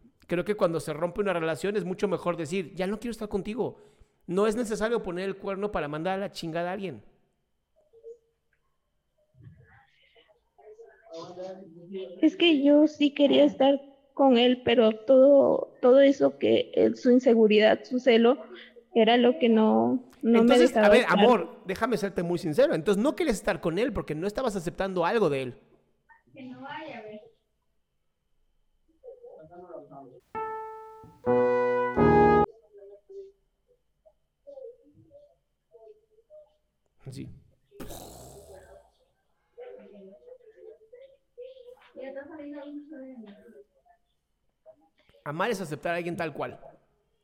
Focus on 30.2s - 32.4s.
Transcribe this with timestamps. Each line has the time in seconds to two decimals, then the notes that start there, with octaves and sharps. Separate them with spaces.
30.35 A4
31.27 B2 B4
31.97 A#1 D#2 G#4